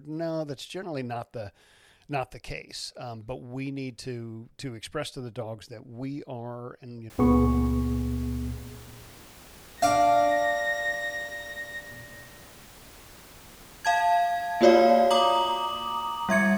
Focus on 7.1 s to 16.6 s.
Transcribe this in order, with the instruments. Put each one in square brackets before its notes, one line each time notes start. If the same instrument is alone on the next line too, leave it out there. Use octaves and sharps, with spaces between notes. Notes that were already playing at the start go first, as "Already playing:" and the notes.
[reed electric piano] C#2 A#2 B3 G#4 C#6
[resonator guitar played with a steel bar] D4 [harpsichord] F5 D6 [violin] A#6
[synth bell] F5 A5 G#6
A#3 F4 F#4 C#5 D5 F5
A#5 D6 D#6 F#7
G3 E5 G#6 C#7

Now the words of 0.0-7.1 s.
No, that's generally not the not the case. Um, but we need to to express to the dogs that we are, and you